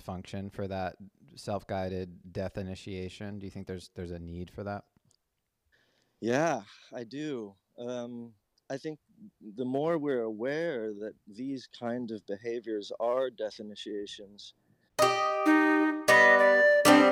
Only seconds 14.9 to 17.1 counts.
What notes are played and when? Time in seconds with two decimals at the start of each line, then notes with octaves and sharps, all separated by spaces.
14.99 G4 D#5
15.46 D#4
16.08 G3 B3 B4 D#5
16.39 D5
16.85 G3 B3 C4 D4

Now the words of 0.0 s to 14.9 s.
function for that self-guided death initiation? Do you think there's there's a need for that? Yeah, I do. Um, I think the more we're aware that these kind of behaviors are death initiations,